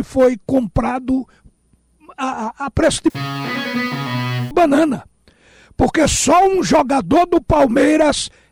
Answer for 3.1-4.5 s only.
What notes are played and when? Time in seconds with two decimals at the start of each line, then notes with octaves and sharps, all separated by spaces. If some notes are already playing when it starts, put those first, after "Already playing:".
3.15 C#3
3.45 B3
3.55 C#4
3.65 B3
3.75 B3
3.92 C#3
4.06 B2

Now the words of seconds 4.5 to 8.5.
banana. Porque só um jogador do Palmeiras,